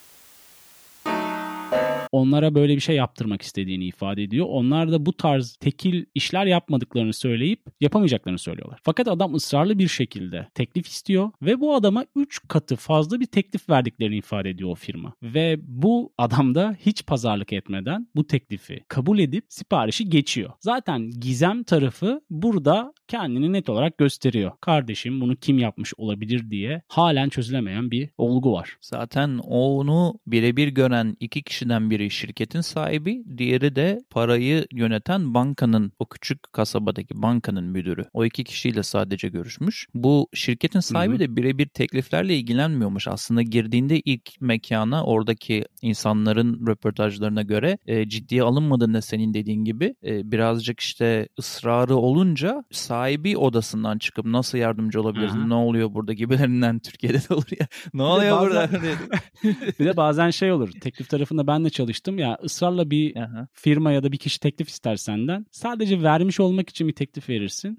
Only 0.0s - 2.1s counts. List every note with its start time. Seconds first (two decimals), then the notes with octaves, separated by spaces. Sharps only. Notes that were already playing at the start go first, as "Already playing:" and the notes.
1.06 F#3 A3 D#4
1.72 D3 B3 C4 D#5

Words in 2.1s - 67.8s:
Onlara böyle bir şey yaptırmak istediğini ifade ediyor. Onlar da bu tarz tekil işler yapmadıklarını söyleyip yapamayacaklarını söylüyorlar. Fakat adam ısrarlı bir şekilde teklif istiyor ve bu adama 3 katı fazla bir teklif verdiklerini ifade ediyor o firma. Ve bu adam da hiç pazarlık etmeden bu teklifi kabul edip siparişi geçiyor. Zaten gizem tarafı burada kendini net olarak gösteriyor. Kardeşim bunu kim yapmış olabilir diye halen çözülemeyen bir olgu var. Zaten onu birebir gören iki kişiden biri şirketin sahibi, diğeri de parayı yöneten bankanın, o küçük kasabadaki bankanın müdürü. O iki kişiyle sadece görüşmüş. Bu şirketin sahibi de birebir tekliflerle ilgilenmiyormuş. Aslında girdiğinde ilk mekana oradaki insanların röportajlarına göre e, ciddiye alınmadığında senin dediğin gibi e, birazcık işte ısrarı olunca sahibi odasından çıkıp nasıl yardımcı olabiliriz? Ne oluyor burada gibilerinden Türkiye'de de olur ya. Ne oluyor bazen, burada? bir de bazen şey olur. Teklif tarafında ben de çalıştım. Ya ısrarla bir Aha. firma ya da bir kişi teklif ister senden. Sadece vermiş olmak için bir teklif verirsin.